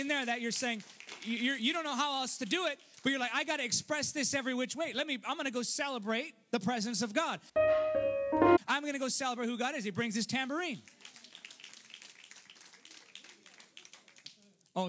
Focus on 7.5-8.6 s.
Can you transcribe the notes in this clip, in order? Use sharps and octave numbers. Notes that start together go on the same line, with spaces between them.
D#5
C#5
D#4
F4